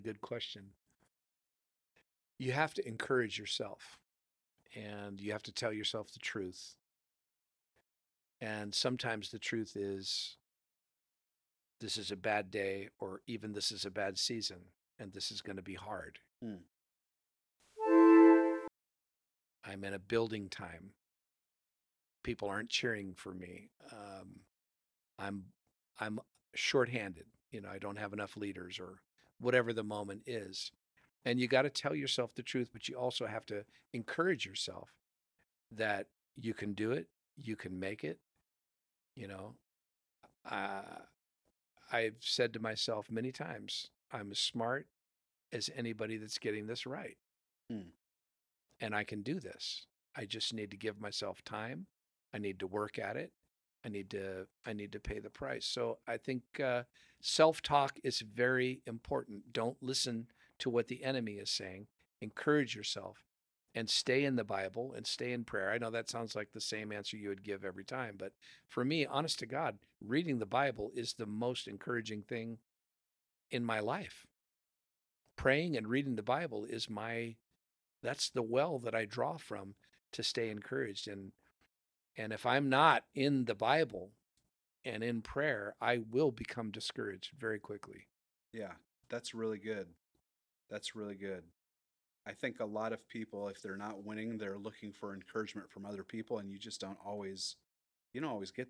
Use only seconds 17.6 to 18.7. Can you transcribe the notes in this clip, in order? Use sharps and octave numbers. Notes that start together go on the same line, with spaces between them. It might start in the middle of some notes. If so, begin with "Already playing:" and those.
E4 A4 C5 A5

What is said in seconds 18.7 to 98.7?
I'm in a building time. People aren't cheering for me. Um, I'm I'm shorthanded. You know, I don't have enough leaders, or whatever the moment is. And you got to tell yourself the truth, but you also have to encourage yourself that you can do it, you can make it. You know, uh, I've said to myself many times, I'm as smart as anybody that's getting this right. Hmm. And I can do this. I just need to give myself time. I need to work at it. I need to I need to pay the price. So I think uh, self-talk is very important. Don't listen to what the enemy is saying. Encourage yourself and stay in the Bible and stay in prayer. I know that sounds like the same answer you would give every time, but for me, honest to God, reading the Bible is the most encouraging thing in my life. Praying and reading the Bible is my that's the well that I draw from to stay encouraged and and if I'm not in the Bible and in prayer, I will become discouraged very quickly. Yeah, that's really good. That's really good. I think a lot of people, if they're not winning, they're looking for encouragement from other people, and you just don't always, you don't always get